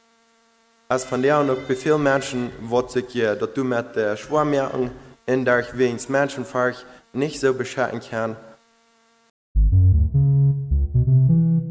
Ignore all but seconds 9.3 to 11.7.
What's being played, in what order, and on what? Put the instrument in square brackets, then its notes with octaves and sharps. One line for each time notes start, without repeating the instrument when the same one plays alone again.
[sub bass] G#1
F#2
D2
C#3
C#2
B2
C3
E3